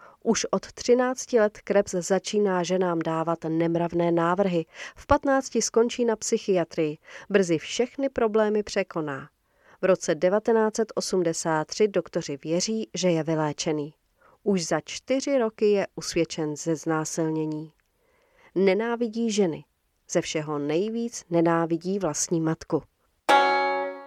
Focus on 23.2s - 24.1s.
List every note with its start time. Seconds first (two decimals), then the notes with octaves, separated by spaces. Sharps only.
23.29 F#3 C#4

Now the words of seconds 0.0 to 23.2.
Už od 13 let Krebs začíná ženám dávat nemravné návrhy. V 15 skončí na psychiatrii. Brzy všechny problémy překoná. V roce 1983 doktoři věří, že je vyléčený. Už za čtyři roky je usvědčen ze znásilnění. Nenávidí ženy. Ze všeho nejvíc nenávidí vlastní matku.